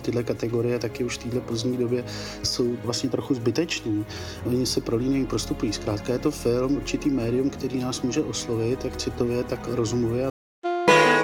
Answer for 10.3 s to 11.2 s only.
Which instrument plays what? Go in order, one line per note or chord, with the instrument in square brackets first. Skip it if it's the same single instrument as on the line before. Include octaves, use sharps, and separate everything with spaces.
[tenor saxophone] F4
[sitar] A2 D#3 G#3 [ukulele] B4
[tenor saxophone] B3